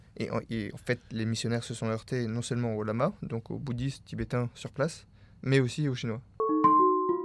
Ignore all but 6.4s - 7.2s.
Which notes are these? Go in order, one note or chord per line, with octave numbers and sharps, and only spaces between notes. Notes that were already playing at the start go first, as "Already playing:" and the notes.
Already playing: A4 C#6
D#4
C6
F#4
F4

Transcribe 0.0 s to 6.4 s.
Et, en fait, les missionnaires se sont heurtés non seulement aux lamas, donc aux bouddhistes tibétains sur place, mais aussi aux Chinois.